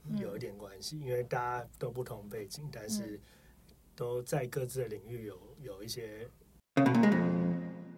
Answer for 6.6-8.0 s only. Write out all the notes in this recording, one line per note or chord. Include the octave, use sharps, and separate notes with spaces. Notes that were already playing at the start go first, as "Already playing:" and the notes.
C#3
B2
A#2
G#3
F2